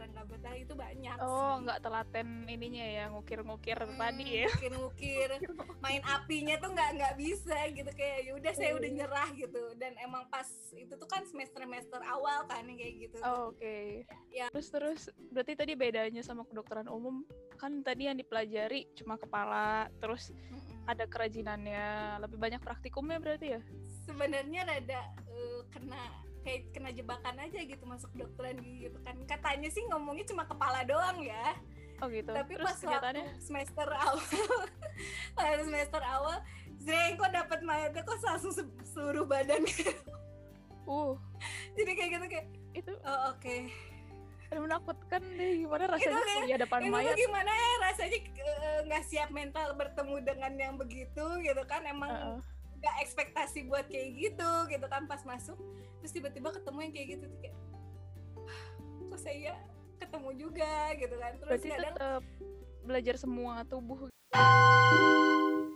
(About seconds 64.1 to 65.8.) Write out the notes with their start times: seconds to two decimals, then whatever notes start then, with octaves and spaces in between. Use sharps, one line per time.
64.34 A#2 B4 G5 C6 F#6
64.92 D#4 G4